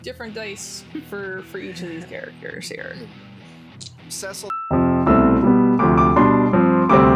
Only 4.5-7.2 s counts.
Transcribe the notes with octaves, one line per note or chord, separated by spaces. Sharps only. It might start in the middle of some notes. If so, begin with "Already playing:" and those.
Already playing: E6
F2 C3 F3
C2 B2 A3 C4 E6
B2 G3 B3
D2 C3 F3 D6
D6
B2 G3 D4 C6
G2 F3 C4
D2 C3 G3 C4 D6